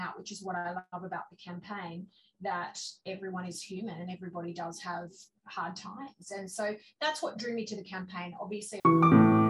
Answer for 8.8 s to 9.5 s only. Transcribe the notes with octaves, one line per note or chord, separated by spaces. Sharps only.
E3 C#6
D6
A2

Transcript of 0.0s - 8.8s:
out, which is what I love about the campaign, that everyone is human and everybody does have hard times. And so that's what drew me to the campaign. Obviously,